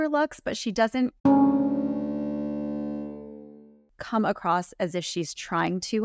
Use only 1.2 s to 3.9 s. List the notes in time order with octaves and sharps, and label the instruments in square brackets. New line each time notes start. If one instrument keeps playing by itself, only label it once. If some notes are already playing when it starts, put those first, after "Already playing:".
[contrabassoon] D2 [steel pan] C#4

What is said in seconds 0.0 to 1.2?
her looks, but she doesn't